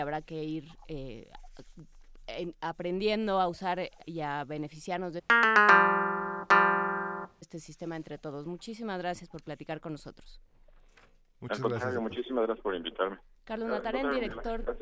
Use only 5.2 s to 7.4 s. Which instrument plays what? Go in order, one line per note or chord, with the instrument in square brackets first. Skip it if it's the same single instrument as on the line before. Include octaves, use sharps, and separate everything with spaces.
[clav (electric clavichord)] A#3
A3
G#3
F3 G3
F3 G3